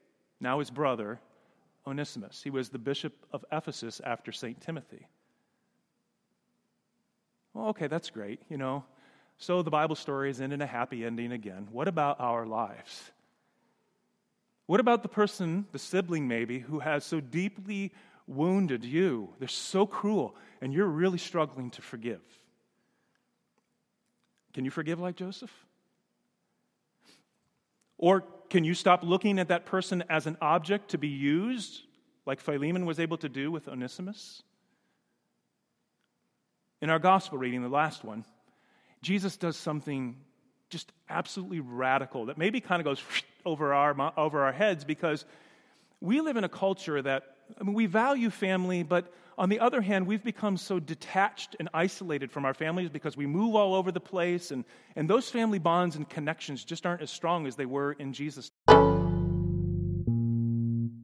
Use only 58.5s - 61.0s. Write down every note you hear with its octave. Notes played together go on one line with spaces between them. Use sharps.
G1 F3 C#4 A4 B4
A#2